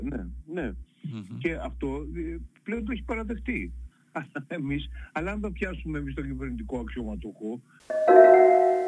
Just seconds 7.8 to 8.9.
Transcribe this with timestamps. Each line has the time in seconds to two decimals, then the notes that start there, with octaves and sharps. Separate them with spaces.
7.90 D#5
8.08 D#4 F#4 A#4 C#5 F5
8.16 E5
8.24 F5
8.34 F#5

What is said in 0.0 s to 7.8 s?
Ναι, ναι. Mm-hmm. Και αυτό ε, πλέον το έχει παραδεχτεί. εμείς, αλλά αν το πιάσουμε εμείς τον κυβερνητικό αξιωματούχο,